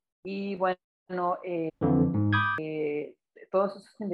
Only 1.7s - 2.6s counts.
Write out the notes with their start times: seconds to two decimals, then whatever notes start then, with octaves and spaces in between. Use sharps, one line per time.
1.81 F2 D3 E3
2.14 G#2
2.33 B5 D6 D#6 G6 G#6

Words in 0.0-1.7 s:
y bueno,